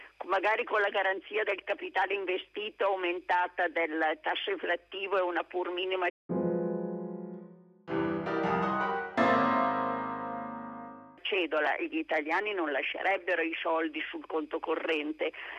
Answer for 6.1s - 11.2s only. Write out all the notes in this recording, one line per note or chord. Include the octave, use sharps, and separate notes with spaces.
F3 F#3 G#3 B4
E2 G2 C3 E3
E4 F#4 G4 A#4 D5 D#5
C2 F2 A#4 A5 D#6
C#5 D#5 F#5 C6 C#6 D#6
F#4 G4 A#4 F#5 G5 B5
G#1 A#3 C#4 C5 E5 A6